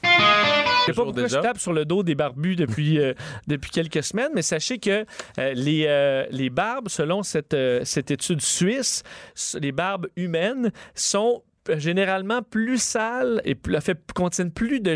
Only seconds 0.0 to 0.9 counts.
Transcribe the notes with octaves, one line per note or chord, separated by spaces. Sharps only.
F4
G#3
D4
B4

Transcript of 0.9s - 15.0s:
sais pas jours pourquoi déjà. je tape sur le dos des barbus depuis, euh, depuis quelques semaines, mais sachez que euh, les, euh, les barbes, selon cette, cette étude suisse, les barbes humaines sont généralement plus sales et plus, fait, contiennent plus de